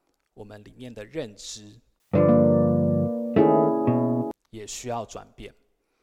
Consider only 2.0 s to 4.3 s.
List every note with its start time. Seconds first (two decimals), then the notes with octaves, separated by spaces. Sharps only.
2.13 G2 D3 F3 B4 D5
2.29 A#3
3.36 D#3 A3 C#4 E4 G#4
3.87 B2